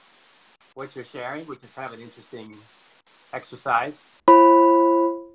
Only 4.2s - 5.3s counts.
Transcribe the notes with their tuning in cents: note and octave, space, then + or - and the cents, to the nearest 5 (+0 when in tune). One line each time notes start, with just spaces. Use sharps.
E4 +45 C5 +40 B5 +0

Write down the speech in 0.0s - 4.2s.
what you're sharing, which is kind of an interesting exercise.